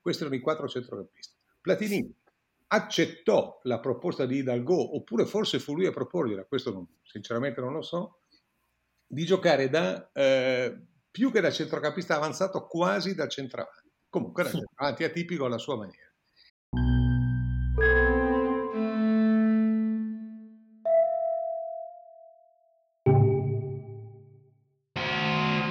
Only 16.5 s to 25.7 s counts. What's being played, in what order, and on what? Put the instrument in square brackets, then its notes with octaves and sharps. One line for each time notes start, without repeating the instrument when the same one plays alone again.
[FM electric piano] B1 G6
[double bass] B3 C4 [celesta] A4 G#6
[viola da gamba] A3
[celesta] E5 F5
[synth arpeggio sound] A2 C#3 G4
[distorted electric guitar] F#4 C5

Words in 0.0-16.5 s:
Questi erano i quattro centrocampisti. Platini accettò la proposta di Hidalgo, oppure forse fu lui a proporgliela, questo non, sinceramente non lo so, di giocare da... Eh, più che da centrocampista avanzato, quasi da centravanti. Comunque da centravanti atipico alla sua maniera.